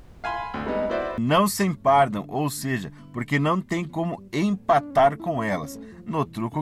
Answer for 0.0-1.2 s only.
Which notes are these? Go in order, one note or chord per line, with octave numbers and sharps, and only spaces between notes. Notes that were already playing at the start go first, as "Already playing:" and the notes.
F5 G#5 B5 C6
D2
G3 G#3 B3 D#4
E4 F#4 B4 C5 D5 E5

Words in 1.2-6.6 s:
não se empardam, ou seja, porque não tem como empatar com elas. No truco